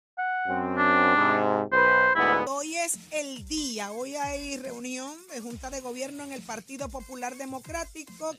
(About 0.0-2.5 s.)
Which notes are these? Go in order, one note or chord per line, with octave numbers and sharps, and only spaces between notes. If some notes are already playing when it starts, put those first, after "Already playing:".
F#5
F#2 C4
D4
G#2 C3
B1 B4 C5
D2 G#2 B3 E4